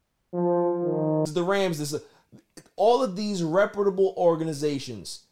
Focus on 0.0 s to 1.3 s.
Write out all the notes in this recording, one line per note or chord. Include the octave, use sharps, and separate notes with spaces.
F3
D#3